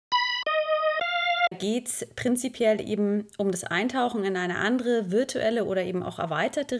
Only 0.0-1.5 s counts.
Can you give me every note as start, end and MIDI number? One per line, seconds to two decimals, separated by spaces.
0.12 0.43 83
0.46 0.99 75
1.01 1.47 77